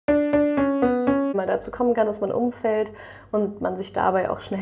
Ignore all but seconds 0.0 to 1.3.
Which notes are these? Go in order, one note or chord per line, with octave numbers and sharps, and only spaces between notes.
D4
D4
C#4
B3
C#4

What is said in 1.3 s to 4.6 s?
mal dazu kommen kann, dass man umfällt und man sich dabei auch schnell